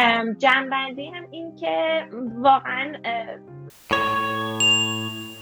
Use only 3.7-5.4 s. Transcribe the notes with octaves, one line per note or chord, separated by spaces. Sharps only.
A2 C#5
F7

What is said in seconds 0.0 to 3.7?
جنبندی هم این که واقعا